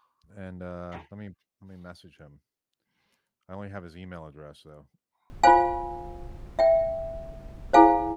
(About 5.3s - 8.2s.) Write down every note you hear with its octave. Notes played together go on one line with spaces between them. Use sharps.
F4 C5 F5 G#5
E5 G5
E4 G#4 C5 F5 G#5